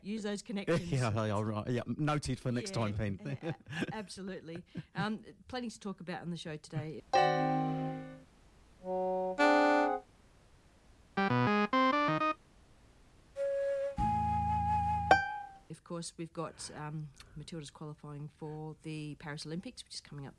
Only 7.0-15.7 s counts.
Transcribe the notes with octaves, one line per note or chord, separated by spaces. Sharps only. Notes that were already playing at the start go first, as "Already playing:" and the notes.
D#3 C4 F#4 C5 D5 F#5 G5
F#3
C4 D4 G#4 F#5
G3
B2
G#3
C4
D4
D#3
D#4
C#5
E2 A2 G#5
G5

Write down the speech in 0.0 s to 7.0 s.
Use those connections. yeah, yeah, all right. yeah, noted for next Yeah, time, Pen. absolutely. Um, plenty to talk about on the show today.